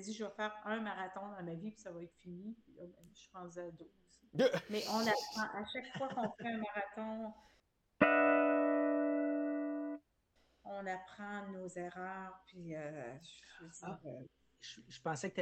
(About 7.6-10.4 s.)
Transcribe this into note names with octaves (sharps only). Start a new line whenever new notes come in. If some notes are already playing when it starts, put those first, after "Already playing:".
D4 B4 D#5 E5 F#5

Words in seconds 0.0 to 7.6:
dit, je vais faire un marathon dans ma vie, puis ça va être fini. Puis là, ben, je suis rendue à 12. Mais on apprend, à chaque fois qu'on fait un marathon,